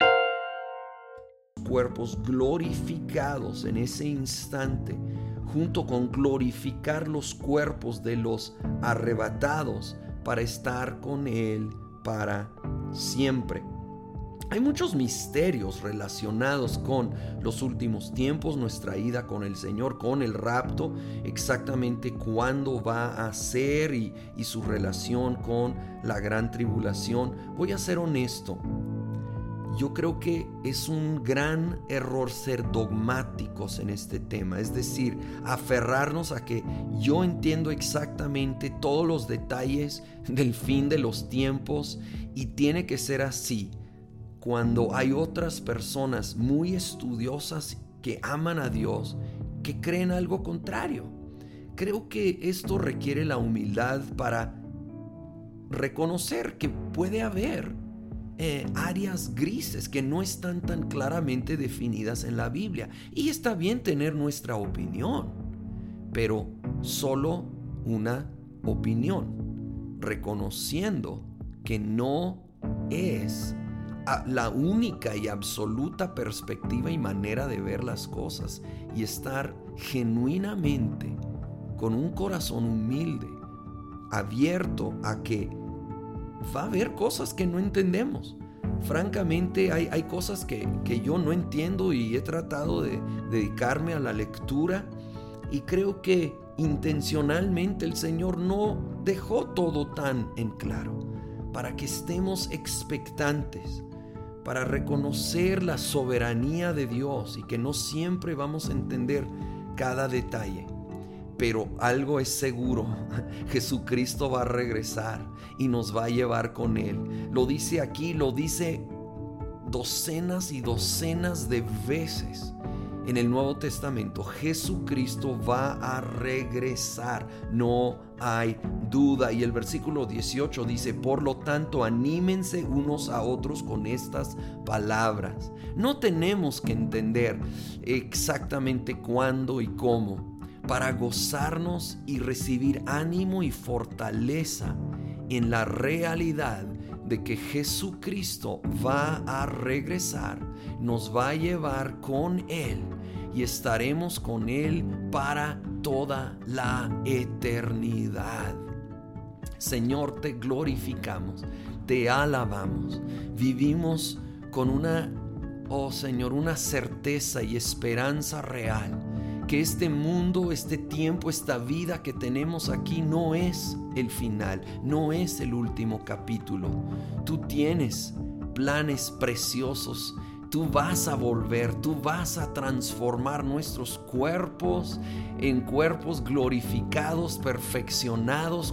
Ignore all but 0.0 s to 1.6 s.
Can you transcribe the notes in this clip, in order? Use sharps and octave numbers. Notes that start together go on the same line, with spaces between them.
A#4 C5 F5 F#5